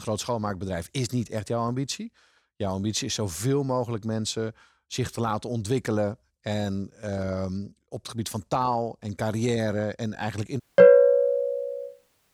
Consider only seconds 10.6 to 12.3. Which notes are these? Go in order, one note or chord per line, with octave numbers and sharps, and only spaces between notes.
B4 C#5